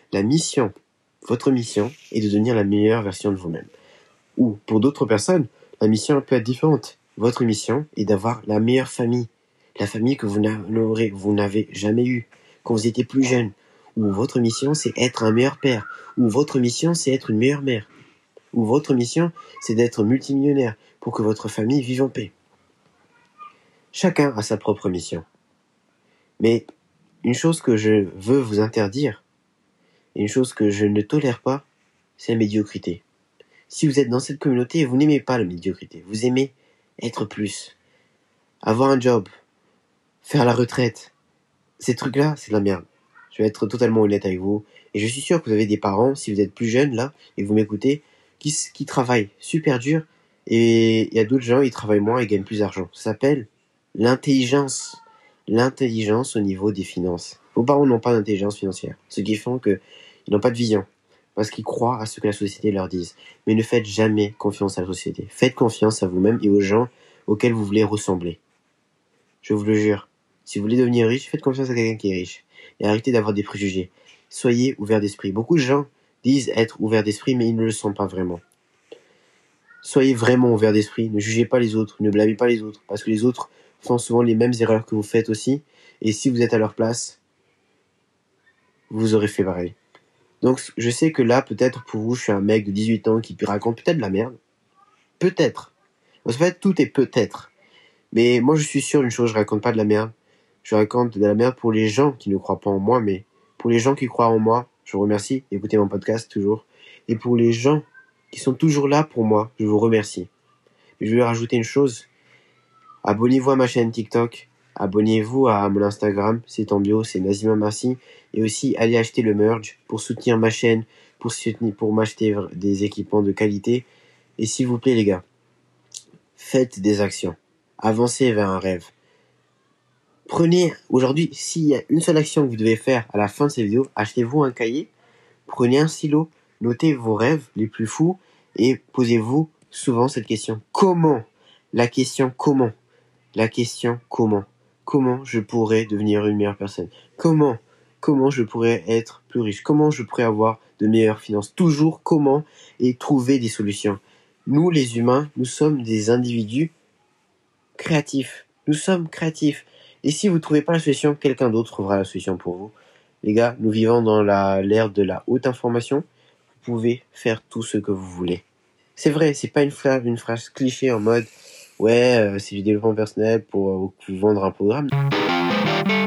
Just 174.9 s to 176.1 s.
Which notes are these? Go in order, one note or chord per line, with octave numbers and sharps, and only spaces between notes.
C#3
D4 D#4 G4 G#4 B4
C4 F4 G5
G#3 B4 C5
D#3 G3 F4 G4 C#5 D5
G3 A4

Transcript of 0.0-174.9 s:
la mission, votre mission est de devenir la meilleure version de vous-même. Ou pour d'autres personnes, la mission peut être différente. Votre mission est d'avoir la meilleure famille, la famille que vous n'avez jamais eue quand vous étiez plus jeune. Ou votre mission c'est être un meilleur père. Ou votre mission c'est être une meilleure mère. Ou votre mission c'est d'être multimillionnaire pour que votre famille vive en paix. Chacun a sa propre mission. Mais une chose que je veux vous interdire, une chose que je ne tolère pas, c'est la médiocrité. Si vous êtes dans cette communauté, vous n'aimez pas la médiocrité. Vous aimez être plus. Avoir un job. Faire la retraite. Ces trucs-là, c'est de la merde. Je vais être totalement honnête avec vous. Et je suis sûr que vous avez des parents, si vous êtes plus jeunes là, et vous m'écoutez, qui, qui travaillent super dur. Et il y a d'autres gens, ils travaillent moins et gagnent plus d'argent. Ça s'appelle l'intelligence l'intelligence au niveau des finances. Vos parents n'ont pas d'intelligence financière, ce qui fait qu'ils n'ont pas de vision, parce qu'ils croient à ce que la société leur dise. Mais ne faites jamais confiance à la société. Faites confiance à vous-même et aux gens auxquels vous voulez ressembler. Je vous le jure. Si vous voulez devenir riche, faites confiance à quelqu'un qui est riche. Et arrêtez d'avoir des préjugés. Soyez ouverts d'esprit. Beaucoup de gens disent être ouverts d'esprit, mais ils ne le sont pas vraiment. Soyez vraiment ouverts d'esprit. Ne jugez pas les autres. Ne blâmez pas les autres. Parce que les autres font souvent les mêmes erreurs que vous faites aussi. Et si vous êtes à leur place, vous aurez fait pareil. Donc je sais que là, peut-être pour vous, je suis un mec de 18 ans qui raconte peut-être de la merde. Peut-être. En fait, tout est peut-être. Mais moi, je suis sûr d'une chose, je raconte pas de la merde. Je raconte de la merde pour les gens qui ne croient pas en moi, mais pour les gens qui croient en moi, je vous remercie. Écoutez mon podcast toujours. Et pour les gens qui sont toujours là pour moi, je vous remercie. je vais rajouter une chose, Abonnez-vous à ma chaîne TikTok. Abonnez-vous à mon Instagram, c'est en bio, c'est Nazima Merci. Et aussi, allez acheter le merge pour soutenir ma chaîne, pour pour m'acheter des équipements de qualité. Et s'il vous plaît, les gars, faites des actions. Avancez vers un rêve. Prenez, aujourd'hui, s'il y a une seule action que vous devez faire à la fin de cette vidéo, achetez-vous un cahier, prenez un stylo, notez vos rêves les plus fous et posez-vous souvent cette question. Comment? La question comment? la question comment? Comment je pourrais devenir une meilleure personne Comment Comment je pourrais être plus riche Comment je pourrais avoir de meilleures finances Toujours comment et trouver des solutions. Nous, les humains, nous sommes des individus créatifs. Nous sommes créatifs. Et si vous ne trouvez pas la solution, quelqu'un d'autre trouvera la solution pour vous. Les gars, nous vivons dans l'ère de la haute information. Vous pouvez faire tout ce que vous voulez. C'est vrai, c'est pas une une phrase cliché en mode ouais, euh, c'est du développement personnel pour euh, vous vendre un programme.